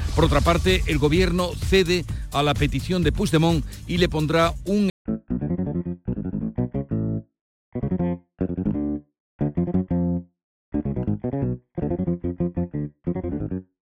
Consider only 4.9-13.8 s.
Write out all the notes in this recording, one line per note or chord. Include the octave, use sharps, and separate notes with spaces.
A1 A2
B1 B2
D2 D3
F2 F3
F#2 F#3
D2 D3
F2 F3
F2 F3
B1 B2
G#1 G#2
F#2
G#1 G#2
A1 A2
B1 B2
C#2 C#3
A1 A2
B2
C#2 C#3
F#2 F#3
F2 F3
F#2
F2
F#2
G#1 G#2
D2 D3
D2 D3
F2 F3
F3
F#2 F#3
F2 F3
D2 D3
C#2 C#3
B1 B2
G#1 G#2
B2
C#3
B1 B2
F3
D2 D3
F2 F3
F#2 F#3
F2 F3
F2 F3
F2 F3
F2 F3
D2 D3
F2 F3
F#2 F#3
F2 F3
D2 D3
G#1 G#2
F#2